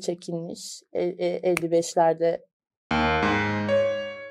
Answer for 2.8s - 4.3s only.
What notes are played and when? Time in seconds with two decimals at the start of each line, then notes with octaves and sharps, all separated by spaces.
2.91 D#2
3.23 G#2
3.69 C#5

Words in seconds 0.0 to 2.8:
çekilmiş. E- e- 55'lerde